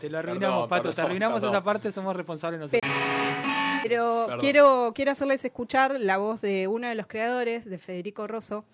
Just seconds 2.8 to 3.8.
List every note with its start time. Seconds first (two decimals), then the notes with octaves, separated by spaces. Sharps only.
2.83 C#3 B3
3.45 C#4 A5